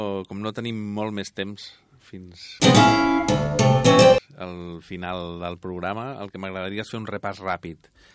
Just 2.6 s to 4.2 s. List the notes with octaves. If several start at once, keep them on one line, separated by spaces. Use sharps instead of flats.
C3 F3 G#3 B3 C4
C#4 E4 E5 F5
D2
C3 A3
E3 C4 C#4
C5 D5 G5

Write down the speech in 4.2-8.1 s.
al final del programa, el que m'agradaria és fer un repàs ràpid